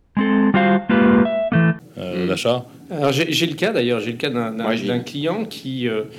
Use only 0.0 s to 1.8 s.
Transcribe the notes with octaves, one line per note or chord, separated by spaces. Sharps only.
G#3 C4 A4
G3 F4 F#4 C5 F5
G#3 A#3 F4 G4 B4
E5
E3 A3 A#3